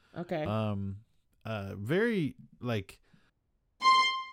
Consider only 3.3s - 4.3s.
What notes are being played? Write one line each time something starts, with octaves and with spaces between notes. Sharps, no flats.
C6